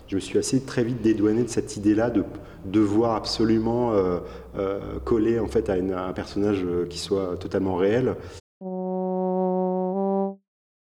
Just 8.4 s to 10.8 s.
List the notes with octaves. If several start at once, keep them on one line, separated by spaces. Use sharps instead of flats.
F#3
G3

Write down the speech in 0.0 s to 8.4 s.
assez très vite dédouané de cette idée-là de devoir absolument euh, coller en fait à, un personnage qui soit totalement réel.